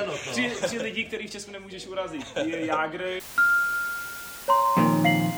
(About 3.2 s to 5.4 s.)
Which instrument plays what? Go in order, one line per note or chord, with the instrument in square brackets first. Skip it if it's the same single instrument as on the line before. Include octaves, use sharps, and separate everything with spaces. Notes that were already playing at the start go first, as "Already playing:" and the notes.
[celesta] F6
C#5 A#5 C6
[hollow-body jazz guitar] F2 A#2 D#3
[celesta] F5 C7 F#7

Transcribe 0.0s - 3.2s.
no. Tři, tři lidi, který v Česku nemůžeš urazit. Je Jágr,